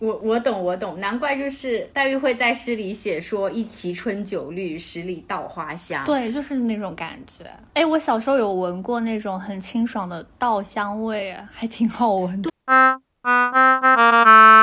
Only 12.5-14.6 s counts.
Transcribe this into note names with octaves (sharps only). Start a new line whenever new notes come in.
C4
B3
C4
C4
A#3
A#3
A3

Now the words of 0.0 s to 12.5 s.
我我懂我懂，难怪就是黛玉会在诗里写说“一畦春酒绿，十里稻花香”。对，就是那种感觉。哎，我小时候有闻过那种很清爽的稻香味，还挺好闻的。